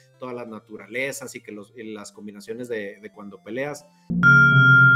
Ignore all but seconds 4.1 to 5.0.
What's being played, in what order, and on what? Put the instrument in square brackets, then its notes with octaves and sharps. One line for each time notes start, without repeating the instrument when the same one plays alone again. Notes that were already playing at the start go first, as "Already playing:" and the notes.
Already playing: [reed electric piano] C#2 F3 A#3
[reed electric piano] C#3 [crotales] F6
[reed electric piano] C3